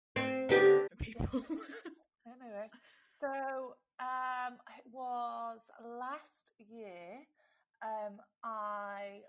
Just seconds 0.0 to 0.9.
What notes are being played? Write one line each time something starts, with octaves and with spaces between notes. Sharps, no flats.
C4
D3 B3 G4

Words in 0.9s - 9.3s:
from people. So um, it was last year. Um, I